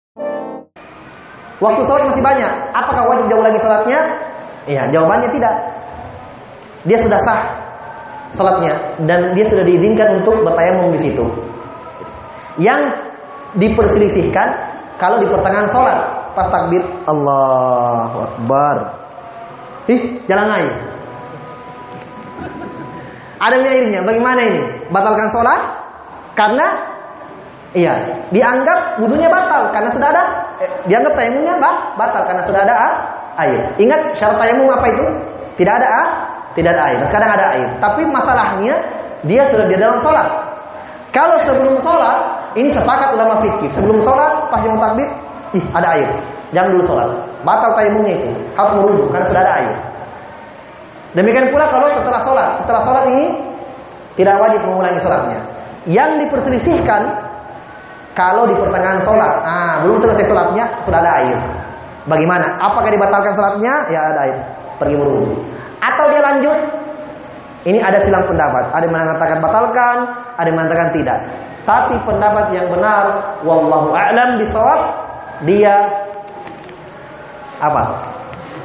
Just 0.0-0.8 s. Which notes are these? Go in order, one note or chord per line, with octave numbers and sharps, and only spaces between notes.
F#2 D#3 A3 C4 D5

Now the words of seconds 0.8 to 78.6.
Waktu sholat masih banyak. Apakah wajib jauh lagi sholatnya? Iya, jawabannya tidak. Dia sudah sah sholatnya dan dia sudah diizinkan untuk bertayamum di situ. Yang diperselisihkan kalau di pertengahan sholat pas takbir Allahu Akbar. Ih, jalan air. Ada airnya. Bagaimana ini? Batalkan sholat? Karena iya, dianggap wudhunya batal karena sudah ada eh, dianggap tayamumnya bah, batal karena sudah ada ah, air. Ingat syarat tayamum apa itu? Tidak ada ah, tidak ada air. Nah, sekarang ada air. Tapi masalahnya dia sudah di dalam sholat. Kalau sebelum sholat, ini sepakat ulama fikih. Sebelum sholat, pas mau takbir, ih ada air. Jangan dulu sholat. Batal tayamumnya itu. Harus meruduk karena sudah ada air. Demikian pula kalau setelah sholat. Setelah sholat ini tidak wajib mengulangi sholatnya. Yang diperselisihkan kalau di pertengahan sholat, ah belum selesai sholatnya sudah ada air. Bagaimana? Apakah dibatalkan sholatnya? Ya ada air. Pergi berwudu. Atau dia lanjut? Ini ada silang pendapat. Ada yang mengatakan batalkan, ada yang mengatakan tidak. Tapi pendapat yang benar, wallahu a'lam bisawab, dia apa?